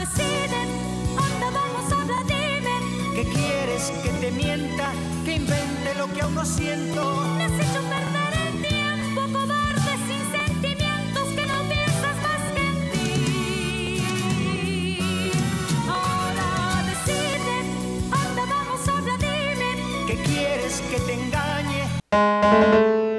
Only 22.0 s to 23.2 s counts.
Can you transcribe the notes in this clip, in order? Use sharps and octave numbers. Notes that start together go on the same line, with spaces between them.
G#3
G#3
A3
G#3
A3